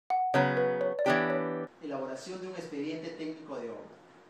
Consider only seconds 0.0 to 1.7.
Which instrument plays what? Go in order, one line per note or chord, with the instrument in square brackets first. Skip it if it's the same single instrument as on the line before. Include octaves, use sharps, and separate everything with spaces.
[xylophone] F#5
[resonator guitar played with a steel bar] C#3 F#3 B3 [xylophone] C#5
[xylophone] B4
C#5
D5
[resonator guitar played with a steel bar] E3 B3 D4 G4 [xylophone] C#5
[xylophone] C#5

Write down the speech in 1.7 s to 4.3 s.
elaboración de un expediente técnico de obra,